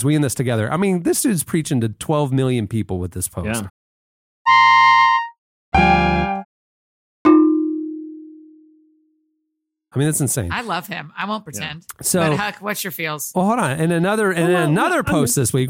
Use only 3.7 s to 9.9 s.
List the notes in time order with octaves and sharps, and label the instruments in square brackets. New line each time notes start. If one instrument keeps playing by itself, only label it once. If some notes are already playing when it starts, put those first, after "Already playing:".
[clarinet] A#5 [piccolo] C6
[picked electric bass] D2 F3 [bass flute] G3 [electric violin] F5 G#5 [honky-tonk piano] G5
[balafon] D#4 F4